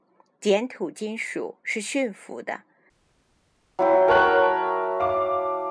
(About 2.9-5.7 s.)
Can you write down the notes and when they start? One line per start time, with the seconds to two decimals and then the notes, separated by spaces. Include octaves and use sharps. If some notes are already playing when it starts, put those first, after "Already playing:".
3.79 F#3 E4 G5
4.08 A#4 C#5 A5 F#6
5.00 F5 D6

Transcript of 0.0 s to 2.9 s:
碱土金属是驯服的，